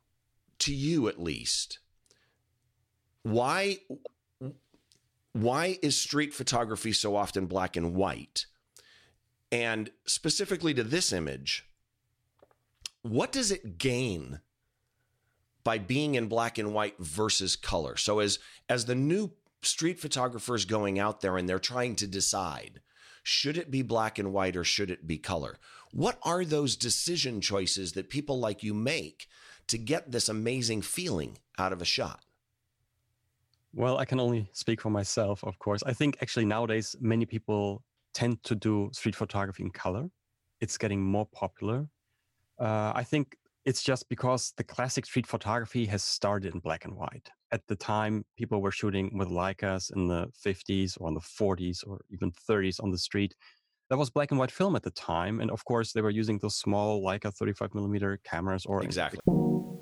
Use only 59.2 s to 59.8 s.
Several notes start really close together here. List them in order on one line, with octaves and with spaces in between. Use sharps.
F3 D#3 A#3 F#3